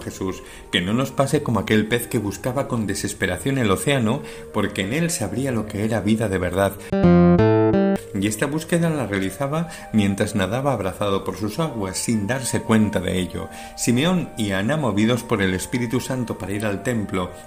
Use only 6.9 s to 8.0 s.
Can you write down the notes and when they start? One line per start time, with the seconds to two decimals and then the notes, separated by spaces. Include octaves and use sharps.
6.92 G3
7.03 F2 F3
7.39 A2 A3
7.73 G3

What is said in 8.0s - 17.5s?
y esta búsqueda la realizaba mientras nadaba abrazado por sus aguas, sin darse cuenta de ello. Simeón y Ana, movidos por el Espíritu Santo para ir al templo,